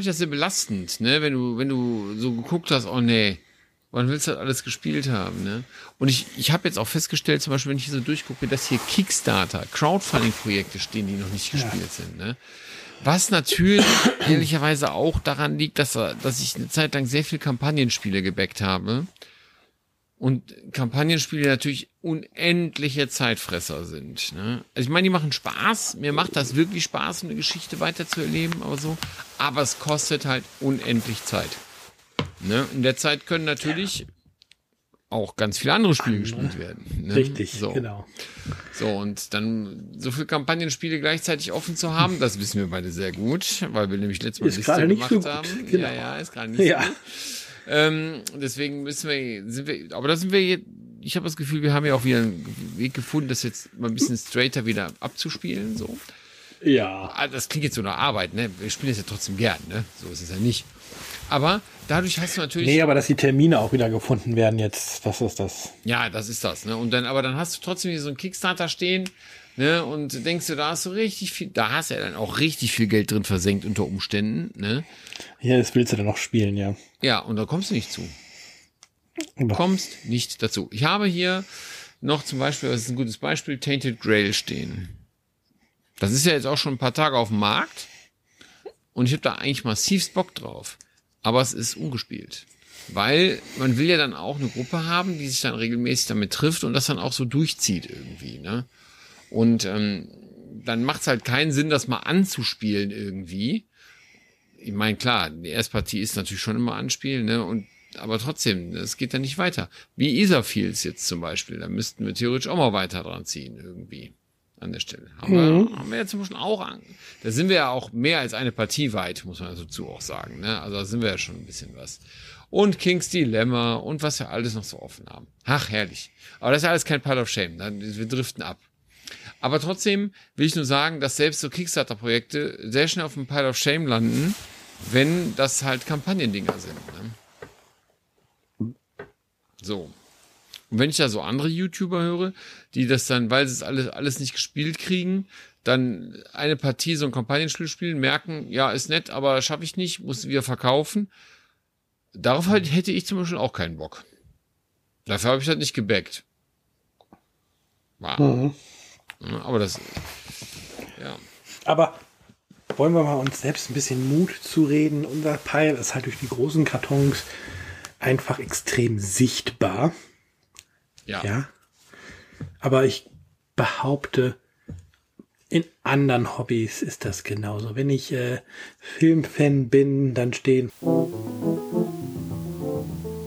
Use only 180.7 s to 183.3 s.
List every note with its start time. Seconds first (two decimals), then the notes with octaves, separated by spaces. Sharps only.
180.82 C3 E3 F3
180.98 F4
181.12 A2
181.27 B3
181.42 E3 G#3 B3
181.57 G#4
181.71 E3 F3 A3
181.86 F4
182.01 C3
182.16 E2
182.31 E2
182.45 F3
182.60 D3 A3 C4
182.75 E2
182.90 E2
183.04 A3